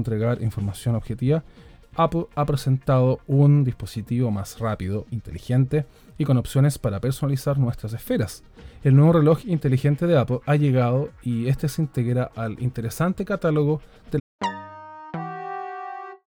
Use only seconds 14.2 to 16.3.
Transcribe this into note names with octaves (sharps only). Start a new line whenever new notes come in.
G2 D#4 A#5 A6
E3 F#4 G4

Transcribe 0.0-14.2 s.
entregar información objetiva, Apple ha presentado un dispositivo más rápido, inteligente y con opciones para personalizar nuestras esferas. El nuevo reloj inteligente de Apple ha llegado y este se integra al interesante catálogo de